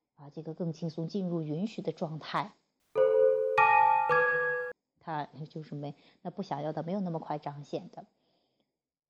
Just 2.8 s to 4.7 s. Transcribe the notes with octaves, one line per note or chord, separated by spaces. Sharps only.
A4 C5
G#5 A5 D6 F6 A#6 D#7
B4 D6 G#6